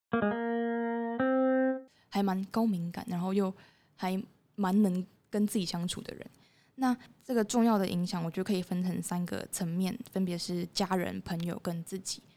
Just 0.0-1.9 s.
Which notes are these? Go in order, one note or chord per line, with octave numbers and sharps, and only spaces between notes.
A#3
G#3
A#3
C4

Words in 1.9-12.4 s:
还蛮高敏感，然后又还蛮能跟自己相处的人。那这个重要的影响，我觉得可以分成三个层面，分别是家人、朋友跟自己。